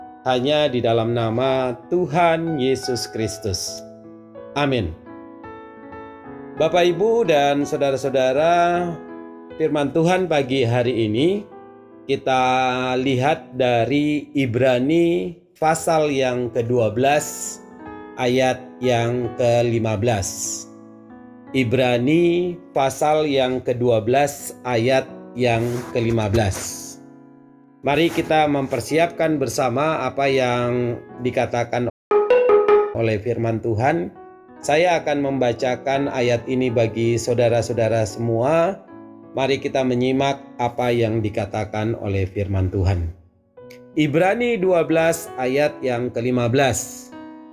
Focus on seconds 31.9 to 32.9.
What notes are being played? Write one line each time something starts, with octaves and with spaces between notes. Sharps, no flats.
G#4
B4
G#4
G#4